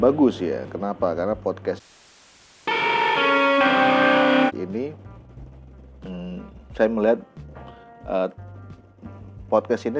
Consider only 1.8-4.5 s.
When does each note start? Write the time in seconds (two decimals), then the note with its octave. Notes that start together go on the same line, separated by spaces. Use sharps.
2.68 A4 A#4
3.17 C#4
3.61 C4 D4 G5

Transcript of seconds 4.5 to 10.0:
ini hmm, saya melihat uh, podcast ini